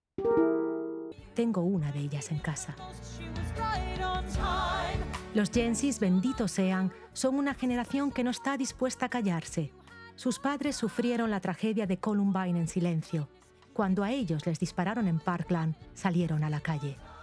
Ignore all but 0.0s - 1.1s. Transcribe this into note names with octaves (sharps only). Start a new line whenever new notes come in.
G4
A#4
G#4
E4